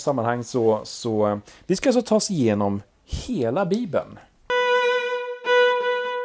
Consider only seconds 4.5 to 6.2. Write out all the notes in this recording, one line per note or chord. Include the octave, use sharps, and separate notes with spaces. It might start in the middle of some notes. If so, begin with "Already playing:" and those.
Already playing: B4
B4
B4